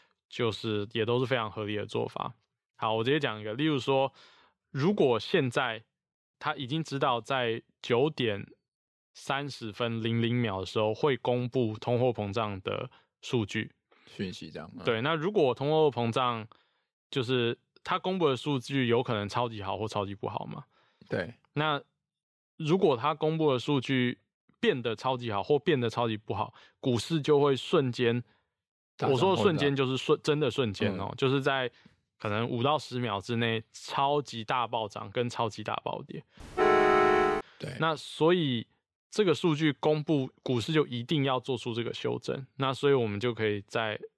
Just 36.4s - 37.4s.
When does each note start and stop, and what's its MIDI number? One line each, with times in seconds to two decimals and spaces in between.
36.57 37.39 51
36.57 37.39 56
36.57 37.39 57
36.57 37.39 66
36.57 37.39 69